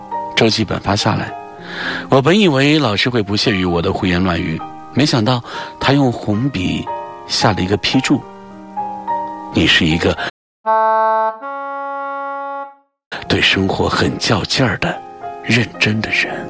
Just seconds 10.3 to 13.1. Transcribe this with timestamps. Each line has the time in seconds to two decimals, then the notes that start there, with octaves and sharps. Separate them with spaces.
10.66 A3
11.41 C#4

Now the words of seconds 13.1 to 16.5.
对生活很较劲儿的认真的人。”